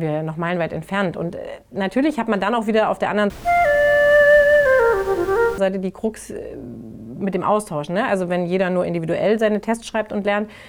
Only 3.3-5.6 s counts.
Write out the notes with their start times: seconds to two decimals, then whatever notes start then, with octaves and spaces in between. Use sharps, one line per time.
3.45 F5
3.65 D5
4.66 C5
4.79 A#4
4.93 G4
5.05 G4
5.16 F4
5.26 G4
5.36 A#4